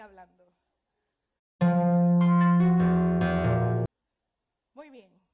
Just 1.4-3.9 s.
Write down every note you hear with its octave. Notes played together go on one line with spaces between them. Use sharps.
F3
C6
A6
F#4
E2
E2
A#2